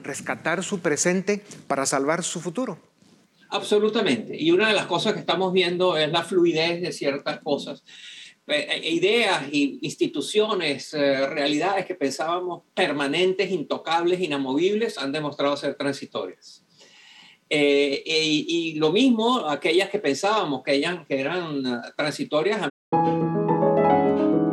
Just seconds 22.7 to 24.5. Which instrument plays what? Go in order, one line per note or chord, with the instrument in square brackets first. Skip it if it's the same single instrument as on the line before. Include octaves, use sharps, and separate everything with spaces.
[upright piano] E3 G#5
E3
E3
G#3
E3 A5
G#3 C#5
G#3 E5
G#5
C#4 F#5
G#3
D#4
E3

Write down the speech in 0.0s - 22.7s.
rescatar su presente para salvar su futuro? Absolutamente. Y una de las cosas que estamos viendo es la fluidez de ciertas cosas. Eh, eh, ideas, instituciones, eh, realidades que pensábamos permanentes, intocables, inamovibles, han demostrado ser transitorias. y, lo mismo, aquellas que pensábamos que, que eran transitorias